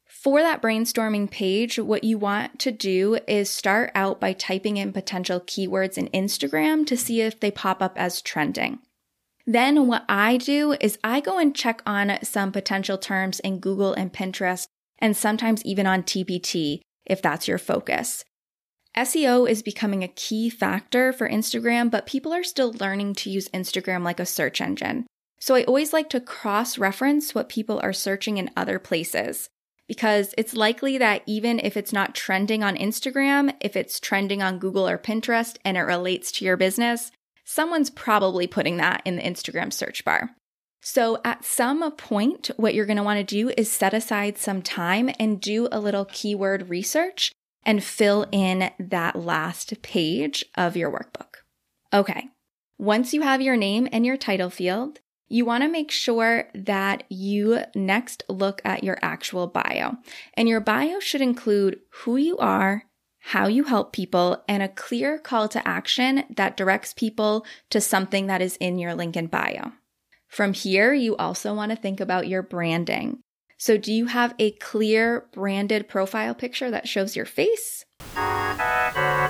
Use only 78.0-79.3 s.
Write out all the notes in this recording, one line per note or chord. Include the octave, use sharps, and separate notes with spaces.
G2 F#4 G#4 A#5 G#6
B4 D#5 E5 F#5 G#5 A5
D3 F#4 C5 C#5 B5